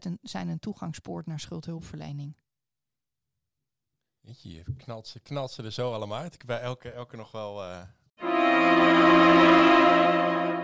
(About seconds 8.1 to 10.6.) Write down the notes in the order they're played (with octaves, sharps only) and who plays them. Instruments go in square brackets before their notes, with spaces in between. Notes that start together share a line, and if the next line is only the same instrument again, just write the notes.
[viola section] F3 C4 C#4 E4 F4 D#5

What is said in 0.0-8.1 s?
zijn een toegangspoort naar schuldhulpverlening. Je knalt ze, knalt ze er zo allemaal uit. Ik heb bij elke, elke nog wel uh,